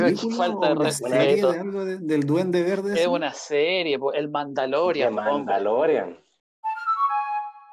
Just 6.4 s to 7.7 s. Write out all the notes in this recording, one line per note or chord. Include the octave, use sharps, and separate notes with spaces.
A5
F6
E6
C#6
G#5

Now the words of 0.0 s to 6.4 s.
película falta o una serie de algo de- del duende verde. Es una serie, el Mandalorian, hombre. Mandalorian.